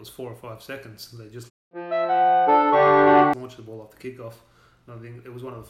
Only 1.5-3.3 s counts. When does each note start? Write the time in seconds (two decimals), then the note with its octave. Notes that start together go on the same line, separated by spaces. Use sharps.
1.74 F3
1.91 E5 E6
2.09 F#5
2.47 D4 A4
2.73 D3 D4 G4 C#6
3.06 F#4 F#5